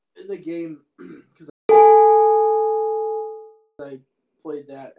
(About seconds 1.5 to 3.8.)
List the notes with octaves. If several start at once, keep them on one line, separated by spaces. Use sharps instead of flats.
A4 G#5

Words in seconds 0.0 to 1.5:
in the game because